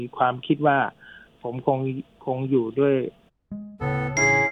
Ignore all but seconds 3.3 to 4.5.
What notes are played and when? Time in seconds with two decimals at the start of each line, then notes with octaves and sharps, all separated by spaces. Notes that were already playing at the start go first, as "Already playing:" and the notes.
3.52 G#3
3.81 D1 A2 C#3 B3 A4
4.17 A1 C#3 C#4 D4 E4 G#4 C7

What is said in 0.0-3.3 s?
ความคิดว่าผมคงคงอยู่ด้วย